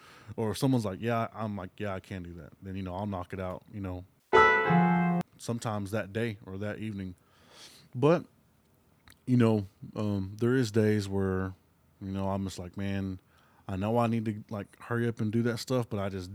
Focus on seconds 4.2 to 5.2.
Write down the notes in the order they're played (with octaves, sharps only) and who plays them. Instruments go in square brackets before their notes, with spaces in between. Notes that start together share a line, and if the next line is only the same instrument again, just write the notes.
[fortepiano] A4 E6 [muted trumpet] B4
[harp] F3 F#4 G#4 [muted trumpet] C5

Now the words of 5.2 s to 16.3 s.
sometimes that day or that evening. But you know, um, there is days where, you know, I'm just like, man, I know I need to like hurry up and do that stuff, but I just